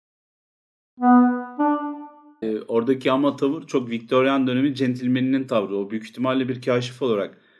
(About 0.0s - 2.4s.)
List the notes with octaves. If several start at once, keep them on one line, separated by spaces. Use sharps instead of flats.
B3
D4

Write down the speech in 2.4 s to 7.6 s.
ee, oradaki ama tavır çok Victorian dönemi centilmeninin tavrı. O büyük ihtimalle bir kaşif olarak